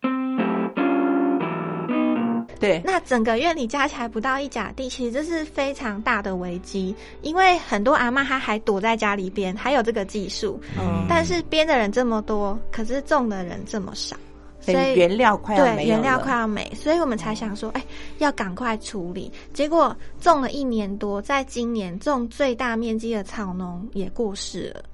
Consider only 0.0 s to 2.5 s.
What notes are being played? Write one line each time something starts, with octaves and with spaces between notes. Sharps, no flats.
C4
F#3 A3 C4 E4 G4
G3 C#4 D4 F4
G#2 E3 F#3 G3 E4
B3 D4 D#4
C2 A#2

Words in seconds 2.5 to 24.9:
对，那整个院里加起来不到一甲地，其实这是非常大的危机，因为很多阿妈她还躲在家里边，还有这个技术，嗯。但是编的人这么多，可是种的人这么少，所以原料快要没原料快要没，所以我们才想说，哎，要赶快处理。结果种了一年多，在今年种最大面积的草农也过世了。